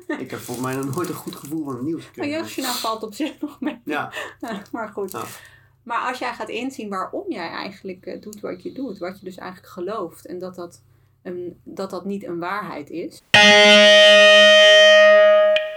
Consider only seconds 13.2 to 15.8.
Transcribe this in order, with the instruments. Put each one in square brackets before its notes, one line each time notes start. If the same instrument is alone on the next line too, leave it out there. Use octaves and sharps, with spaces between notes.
[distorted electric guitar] D#5 G#5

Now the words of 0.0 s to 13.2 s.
ik heb volgens mij nog nooit een goed gevoel van het nieuws Maar gekregen. Jeugdjournaal valt op zich nog mee. Ja, maar goed. Ja. Maar als jij gaat inzien waarom jij eigenlijk eh, doet wat je doet, wat je dus eigenlijk gelooft, en dat dat, een, dat, dat niet een waarheid is.